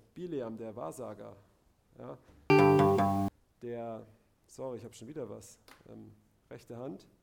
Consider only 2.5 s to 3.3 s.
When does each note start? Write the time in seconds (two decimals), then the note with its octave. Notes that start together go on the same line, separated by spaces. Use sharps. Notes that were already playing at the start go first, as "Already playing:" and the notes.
Already playing: D3 G4
2.59 G2
2.79 G2
2.98 G2